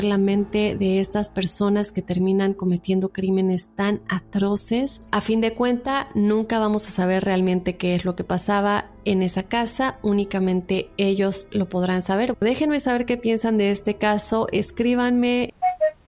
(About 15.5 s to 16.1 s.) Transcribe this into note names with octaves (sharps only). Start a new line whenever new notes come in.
F#5
D#5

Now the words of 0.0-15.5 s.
la mente de estas personas que terminan cometiendo crímenes tan atroces. A fin de cuenta, nunca vamos a saber realmente qué es lo que pasaba en esa casa, únicamente ellos lo podrán saber. Déjenme saber qué piensan de este caso, escríbanme,